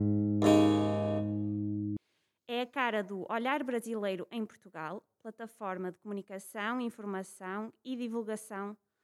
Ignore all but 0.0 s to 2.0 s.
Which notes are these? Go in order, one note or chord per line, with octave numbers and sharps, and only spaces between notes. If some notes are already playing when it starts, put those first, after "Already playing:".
Already playing: G#2
D#2 C#3 G#3 D#4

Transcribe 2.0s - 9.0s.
É a cara do Olhar Brasileiro em Portugal, plataforma de comunicação, informação e divulgação